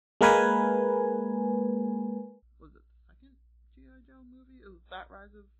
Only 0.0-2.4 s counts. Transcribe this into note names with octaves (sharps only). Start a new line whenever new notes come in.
G#3 A#3 A#4 B4 G#5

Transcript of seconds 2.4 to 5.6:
was it the second GI Joe movie? It was that Rise of